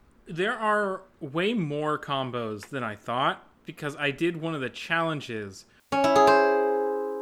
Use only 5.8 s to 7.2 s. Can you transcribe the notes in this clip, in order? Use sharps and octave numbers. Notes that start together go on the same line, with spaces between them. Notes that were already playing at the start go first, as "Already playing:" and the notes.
C#4
E4
G#4
C5